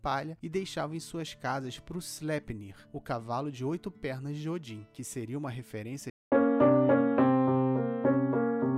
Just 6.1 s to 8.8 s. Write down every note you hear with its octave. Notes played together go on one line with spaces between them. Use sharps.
A#3 C#4
C3 D4
A#3 C#4
C3 C4
C3
A#3
C3 C#4
A#3
C3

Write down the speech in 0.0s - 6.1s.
palha e deixavam em suas casas para o Sleipnir, o cavalo de oito pernas de Odin, que seria uma referência